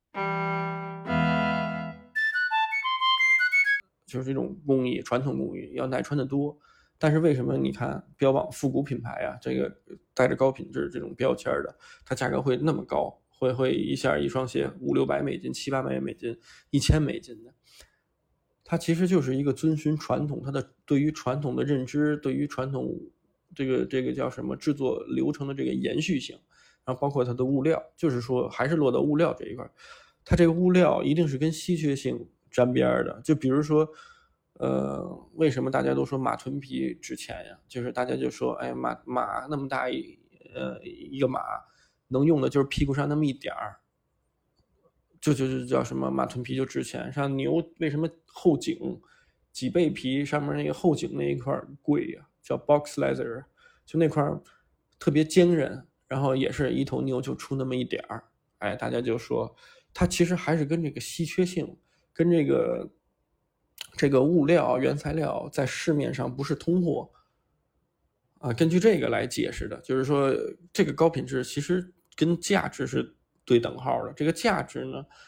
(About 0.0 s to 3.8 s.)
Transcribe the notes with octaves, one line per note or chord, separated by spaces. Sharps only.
E3 G3
E2 E3 G#3 B3 E5 F5
A6
F#6
A5
C#7
C6
C6
C7
F#6
C#7
G#6